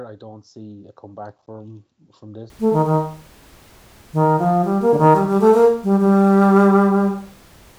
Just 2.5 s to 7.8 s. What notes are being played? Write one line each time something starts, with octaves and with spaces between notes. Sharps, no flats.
A3
D#3
D#3
D#3
F3
G3
A#3
D3
D#3
G3
G3
A3
A#3
G3
G3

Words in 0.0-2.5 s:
I don't see a comeback from from this.